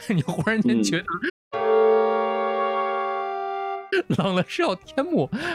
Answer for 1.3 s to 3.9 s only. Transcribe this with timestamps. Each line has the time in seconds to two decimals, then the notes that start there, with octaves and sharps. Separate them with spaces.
1.54 A3 G4 A#4 C#5 F5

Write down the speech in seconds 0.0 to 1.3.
你忽然间觉得